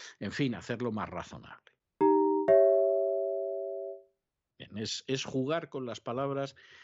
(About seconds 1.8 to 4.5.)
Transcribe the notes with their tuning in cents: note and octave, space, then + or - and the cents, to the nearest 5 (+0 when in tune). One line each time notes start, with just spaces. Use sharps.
D#4 +0 G4 +0 A#5 +0
G4 +0 C#5 +0 E5 +0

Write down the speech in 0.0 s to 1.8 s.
en fin, hacerlo más razonable.